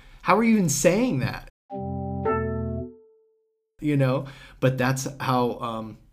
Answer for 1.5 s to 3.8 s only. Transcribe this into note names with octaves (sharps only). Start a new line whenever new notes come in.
F2 C3 G3 C4
E2 B2 A3 A4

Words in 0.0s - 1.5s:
how are you even saying that?